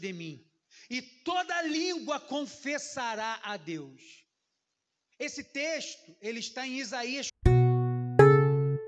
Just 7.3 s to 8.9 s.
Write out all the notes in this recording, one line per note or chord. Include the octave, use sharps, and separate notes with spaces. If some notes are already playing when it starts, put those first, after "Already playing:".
B2 F#4
C#3 G#4 A4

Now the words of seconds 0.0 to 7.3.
de mim, e toda língua confessará a Deus. Esse texto, ele está em Isaías